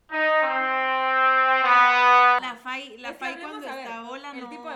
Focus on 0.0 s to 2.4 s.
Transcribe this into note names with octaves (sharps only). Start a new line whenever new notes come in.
D#4
C4
B3